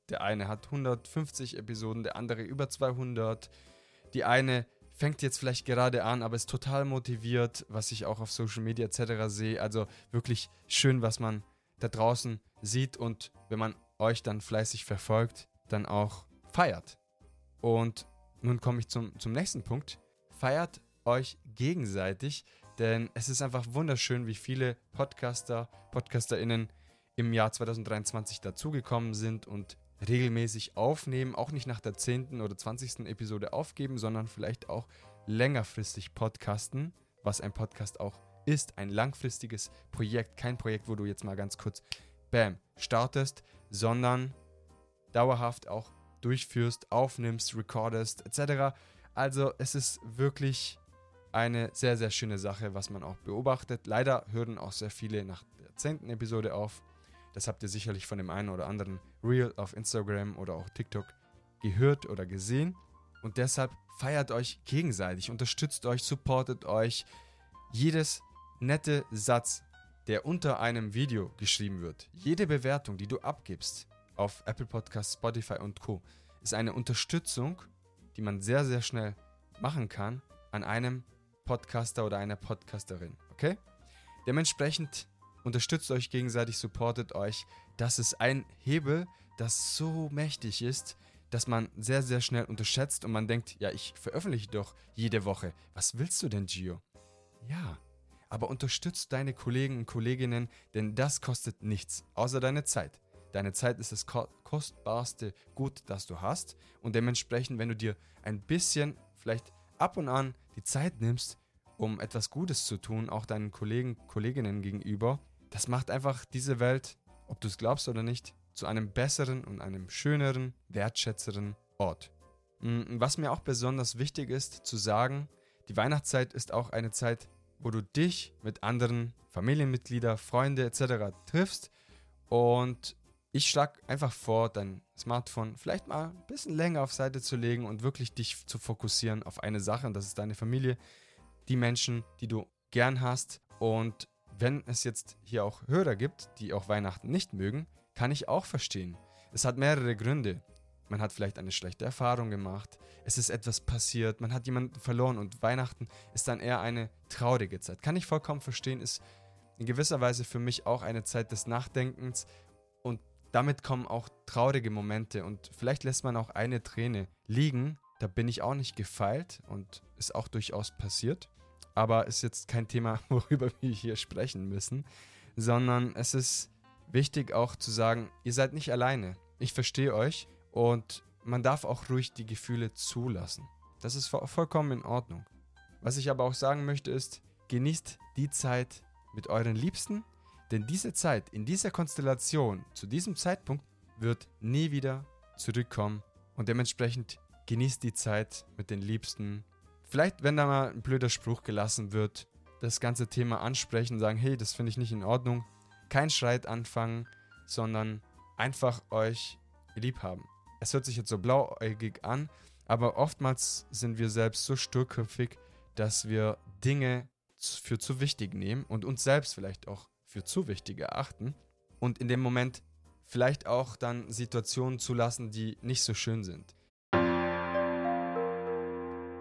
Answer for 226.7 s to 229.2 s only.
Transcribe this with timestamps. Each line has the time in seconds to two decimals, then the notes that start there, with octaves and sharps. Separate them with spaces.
226.93 F2 F3 D5
227.23 D5
227.54 D5
227.85 F5
228.16 A#4
228.47 A#4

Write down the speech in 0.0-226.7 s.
Der eine hat 150 Episoden, der andere über 200. Die eine fängt jetzt vielleicht gerade an, aber ist total motiviert, was ich auch auf Social Media etc. sehe. Also wirklich schön, was man da draußen sieht und wenn man euch dann fleißig verfolgt, dann auch feiert. Und nun komme ich zum, zum nächsten Punkt. Feiert euch gegenseitig, denn es ist einfach wunderschön, wie viele Podcaster, PodcasterInnen im Jahr 2023 dazugekommen sind und regelmäßig aufnehmen, auch nicht nach der 10. oder 20. Episode aufgeben, sondern vielleicht auch längerfristig podcasten, was ein Podcast auch ist, ein langfristiges Projekt, kein Projekt, wo du jetzt mal ganz kurz bam startest, sondern dauerhaft auch durchführst, aufnimmst, recordest etc. Also es ist wirklich eine sehr, sehr schöne Sache, was man auch beobachtet. Leider hören auch sehr viele nach der zehnten Episode auf. Das habt ihr sicherlich von dem einen oder anderen Reel auf Instagram oder auch TikTok gehört oder gesehen. Und deshalb feiert euch gegenseitig, unterstützt euch, supportet euch. Jedes nette Satz, der unter einem Video geschrieben wird, jede Bewertung, die du abgibst auf Apple Podcasts, Spotify und Co., ist eine Unterstützung, die man sehr, sehr schnell machen kann an einem Podcaster oder einer Podcasterin. Okay? Dementsprechend unterstützt euch gegenseitig, supportet euch. Das ist ein Hebel, das so mächtig ist, dass man sehr, sehr schnell unterschätzt und man denkt, ja, ich veröffentliche doch jede Woche. Was willst du denn, Gio? Ja, aber unterstützt deine Kollegen und Kolleginnen, denn das kostet nichts, außer deine Zeit. Deine Zeit ist das kostbarste Gut, das du hast und dementsprechend, wenn du dir ein bisschen, vielleicht ab und an die Zeit nimmst, um etwas Gutes zu tun, auch deinen Kollegen, Kolleginnen gegenüber, das macht einfach diese Welt, ob du es glaubst oder nicht, zu einem besseren und einem schöneren, wertschätzeren Ort. Mm, was mir auch besonders wichtig ist zu sagen, die Weihnachtszeit ist auch eine Zeit, wo du dich mit anderen Familienmitgliedern, Freunde etc. triffst und ich schlage einfach vor, dein Smartphone vielleicht mal ein bisschen länger auf Seite zu legen und wirklich dich zu fokussieren auf eine Sache und das ist deine Familie, die Menschen, die du gern hast und wenn es jetzt hier auch Hörer gibt, die auch Weihnachten nicht mögen, kann ich auch verstehen. Es hat mehrere Gründe. Man hat vielleicht eine schlechte Erfahrung gemacht, es ist etwas passiert, man hat jemanden verloren und Weihnachten ist dann eher eine traurige Zeit. Kann ich vollkommen verstehen, ist in gewisser Weise für mich auch eine Zeit des Nachdenkens und damit kommen auch traurige Momente und vielleicht lässt man auch eine Träne liegen. Da bin ich auch nicht gefeilt und ist auch durchaus passiert. Aber ist jetzt kein Thema, worüber wir hier sprechen müssen, sondern es ist wichtig auch zu sagen, ihr seid nicht alleine. Ich verstehe euch und man darf auch ruhig die Gefühle zulassen. Das ist vollkommen in Ordnung. Was ich aber auch sagen möchte ist, genießt die Zeit mit euren Liebsten denn diese Zeit in dieser Konstellation zu diesem Zeitpunkt wird nie wieder zurückkommen und dementsprechend genießt die Zeit mit den Liebsten. Vielleicht, wenn da mal ein blöder Spruch gelassen wird, das ganze Thema ansprechen sagen, hey, das finde ich nicht in Ordnung. Kein Streit anfangen, sondern einfach euch lieb haben. Es hört sich jetzt so blauäugig an, aber oftmals sind wir selbst so sturköpfig, dass wir Dinge für zu wichtig nehmen und uns selbst vielleicht auch für zu wichtig erachten und in dem Moment vielleicht auch dann Situationen zulassen, die nicht so schön sind.